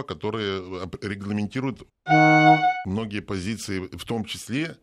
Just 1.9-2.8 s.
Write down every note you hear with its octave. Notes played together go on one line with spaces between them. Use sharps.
D#3 F#5